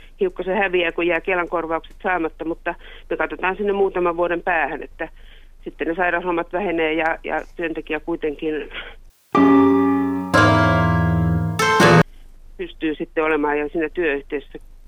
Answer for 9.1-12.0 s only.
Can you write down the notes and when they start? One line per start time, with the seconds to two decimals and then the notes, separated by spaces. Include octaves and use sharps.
9.35 F#2 C#4 G4 G#4 D6
10.34 E2 G#2 A#3 E4 C#5 D5 C6 F6
11.59 A4 C5
11.80 E2 A#2 G3 F4 F#4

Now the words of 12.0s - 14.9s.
pystyy sitten olemaan jo siinä työyhteisössä